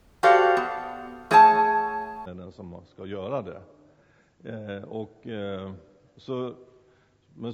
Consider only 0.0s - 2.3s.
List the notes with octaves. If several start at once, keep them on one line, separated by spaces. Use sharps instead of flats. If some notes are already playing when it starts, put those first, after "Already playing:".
F#4 G4 A4 C5 D5 F5
B3
A3 G#4 C#5 F#5 G#5 A5